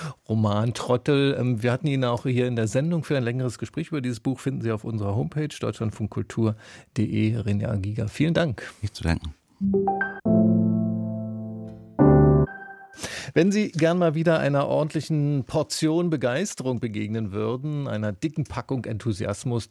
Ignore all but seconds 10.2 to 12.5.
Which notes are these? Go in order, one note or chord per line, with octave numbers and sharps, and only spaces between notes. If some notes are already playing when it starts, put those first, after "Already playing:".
A2 F3 A3
D2 C3 G3 D4 G4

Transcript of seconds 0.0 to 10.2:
Roman Trottel. Ähm, wir hatten ihn auch hier in der Sendung für ein längeres Gespräch über dieses Buch, finden Sie auf unserer Homepage deutschlandfunkkultur.de. René Giga, vielen Dank. Nicht zu danken.